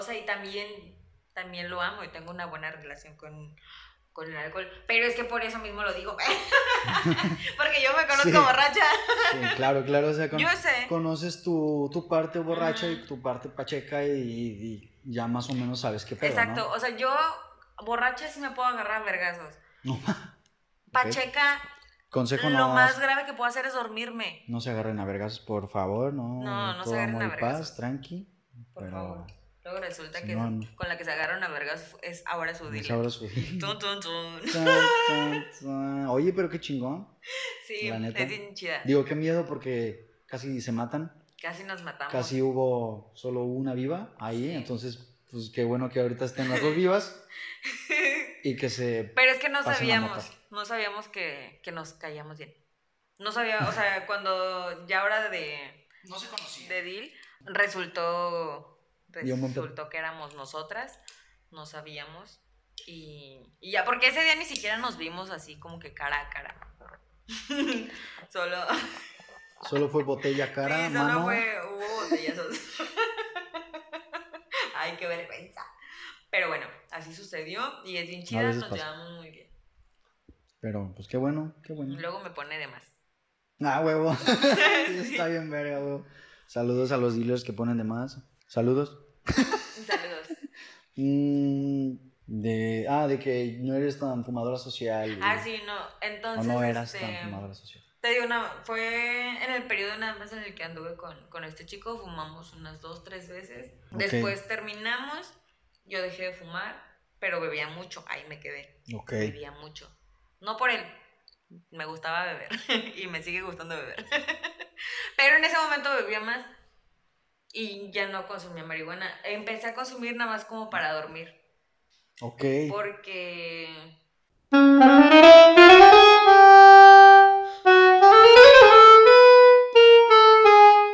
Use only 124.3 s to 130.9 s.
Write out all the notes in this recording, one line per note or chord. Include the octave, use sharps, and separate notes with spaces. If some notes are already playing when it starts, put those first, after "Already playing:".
C#4
C4
C#4
D4
D#4
E4
F4
F#4
G4
G#4
G4
F#4
G4
A4
A#4
B4
C#5
C5
G#4
A4
B4
A#4
A4
G#4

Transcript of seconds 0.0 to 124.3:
sea, y también, también lo amo y tengo una buena relación con, con el alcohol. Pero es que por eso mismo lo digo. Porque yo me conozco Sí. borracha. Sí, claro, claro. O sea, con- Yo sé. conoces tu, tu parte borracha y tu parte pacheca y, y ya más o menos sabes qué pedo, Exacto. ¿no? O sea, yo borracha sí me puedo agarrar a vergazos. No. Pacheca, Consejo lo no, más grave que puedo hacer es dormirme. no se agarren a vergas, por favor, no. No, no se agarren a vergazos. paz, tranqui. Por pero favor. Luego resulta que no, no. con la que se agarraron a vergas es ahora su es dealer. ahora su- Tun, tun, tun. Tan, tan, tan. Oye, pero qué chingón. Sí, La neta. es bien chida. Digo, qué miedo porque casi se matan. Casi nos matamos. Casi hubo solo una viva ahí. Sí. Entonces, pues qué bueno que ahorita estén las dos vivas y que se. Pero es que no sabíamos, no sabíamos que, que nos caíamos bien. No sabía, o sea, cuando ya hora de, No se conocían. de deal, resultó, Resultó que éramos nosotras, no sabíamos. Y, y ya, porque ese día ni siquiera nos vimos así como que cara a cara. solo, Solo fue botella cara, sí, solo mano. fue, hubo botellazos. Ay, qué vergüenza. Pero bueno, así sucedió y es bien chida, nos pasa. llevamos muy bien. Pero, pues qué bueno, qué Y bueno. luego me pone de más. Ah, huevo. Está bien, verga, huevo. Saludos a los dealers que ponen de más. Saludos. Saludos. Mm, de, ah, de que no eres tan fumadora social. Ah, sí, no. O Entonces. no eras este, tan fumadora social. Te digo, no, fue en el periodo nada más en el que anduve con, con este chico, fumamos unas dos, tres veces. Después terminamos, yo dejé de fumar, pero bebía mucho, ahí me quedé. Ok. Bebía mucho. No por él, me gustaba beber y me sigue gustando beber. pero en ese momento bebía más y ya no consumía marihuana. Empecé a consumir nada más como para dormir. Ok. Porque